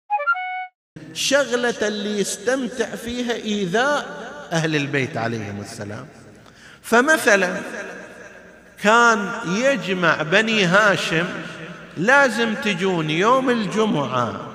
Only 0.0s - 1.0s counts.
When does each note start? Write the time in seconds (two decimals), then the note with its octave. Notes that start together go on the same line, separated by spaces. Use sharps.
0.10 G#5
0.17 D5
0.25 F6
0.33 F#5